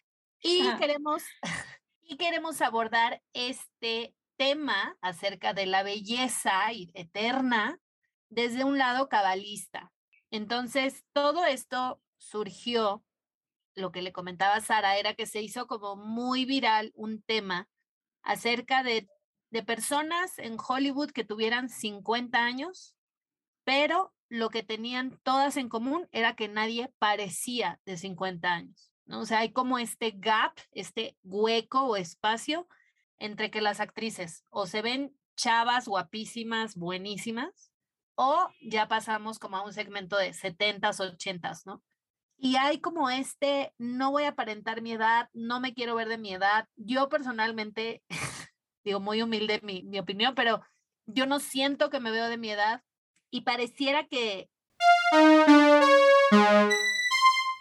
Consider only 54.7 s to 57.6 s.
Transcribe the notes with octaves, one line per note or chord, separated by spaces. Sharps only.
F5
D#4
D4
C#5
G#3
B6
C6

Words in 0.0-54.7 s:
Y queremos y queremos abordar este tema acerca de la belleza eterna desde un lado cabalista. Entonces, todo esto surgió, lo que le comentaba Sara, era que se hizo como muy viral un tema acerca de, de personas en Hollywood que tuvieran 50 años, pero lo que tenían todas en común era que nadie parecía de 50 años. ¿no? O sea, hay como este gap, este hueco o espacio entre que las actrices o se ven chavas, guapísimas, buenísimas, o ya pasamos como a un segmento de 70s, 80s, ¿no? Y hay como este, no voy a aparentar mi edad, no me quiero ver de mi edad. Yo personalmente, digo muy humilde mi, mi opinión, pero yo no siento que me veo de mi edad y pareciera que